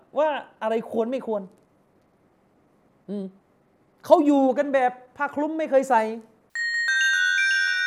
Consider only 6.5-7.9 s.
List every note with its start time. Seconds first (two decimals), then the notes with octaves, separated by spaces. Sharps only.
6.55 A#6
6.74 A#6
6.88 G6
7.01 F7
7.13 F#6
7.38 D7
7.51 F7
7.68 G6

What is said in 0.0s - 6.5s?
ว่าอะไรควรไม่ควรอืมเขาอยู่กันแบบผ้าคลุมไม่เคยใส่